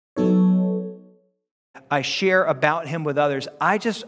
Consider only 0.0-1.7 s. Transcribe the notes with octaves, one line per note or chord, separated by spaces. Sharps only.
F#3 B3 D#4 A4 C#5